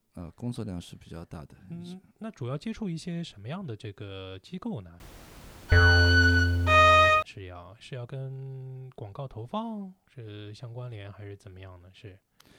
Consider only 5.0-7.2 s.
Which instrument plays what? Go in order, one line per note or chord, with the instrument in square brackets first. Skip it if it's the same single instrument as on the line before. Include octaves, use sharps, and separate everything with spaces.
[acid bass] F2 [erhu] F#6
[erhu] D#5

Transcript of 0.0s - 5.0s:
呃，工作量是比较大的。嗯，那主要接触一些什么样的这个机构呢？